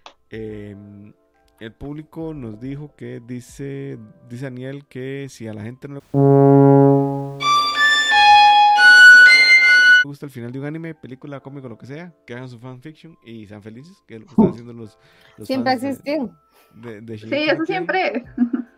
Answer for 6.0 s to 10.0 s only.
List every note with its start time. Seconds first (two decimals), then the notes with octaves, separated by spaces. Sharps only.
6.15 C#3
7.42 D6
7.77 A6
8.13 G#5
8.78 F#6
9.28 C7
9.63 F#6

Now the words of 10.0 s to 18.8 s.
gusta el final de un anime, película, cómico, lo que sea, que hagan su fanfiction y sean felices, que es lo que están haciendo los, Siempre existió. sí, eso siempre.